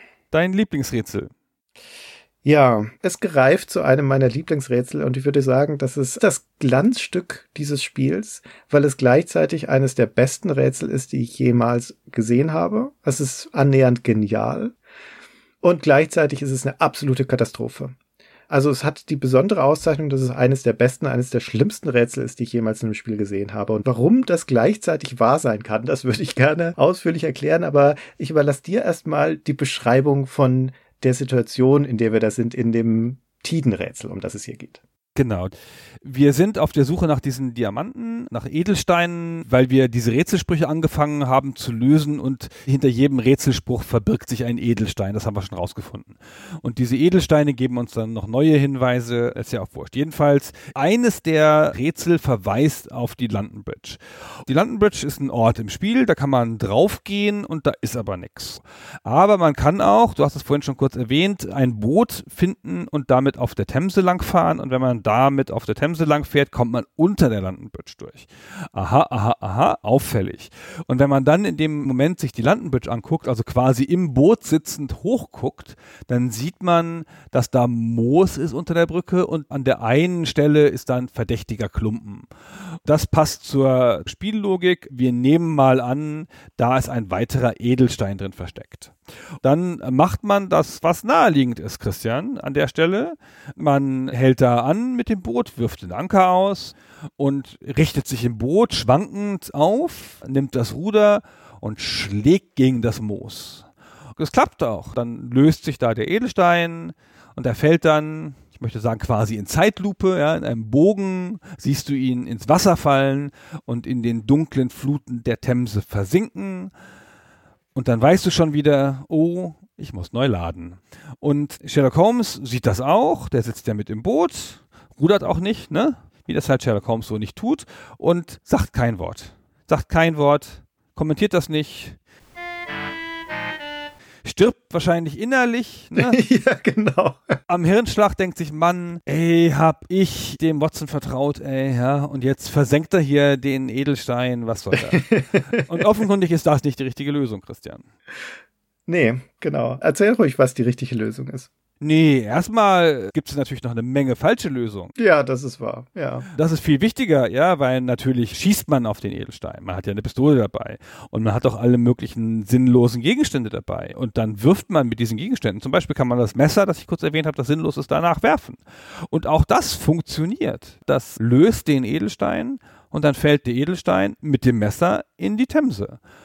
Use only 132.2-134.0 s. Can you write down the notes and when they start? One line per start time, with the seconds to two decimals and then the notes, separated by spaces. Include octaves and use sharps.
132.35 F4 F5
132.66 F#2 D3 G3 E4 E5
133.28 A#2 F3 G#3 D#4 D#5
133.59 D4 D5